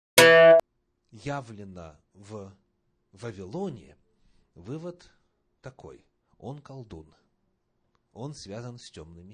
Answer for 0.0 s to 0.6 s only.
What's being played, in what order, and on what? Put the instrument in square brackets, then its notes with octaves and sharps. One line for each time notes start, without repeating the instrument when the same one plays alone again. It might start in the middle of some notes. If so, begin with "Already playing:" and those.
[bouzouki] E3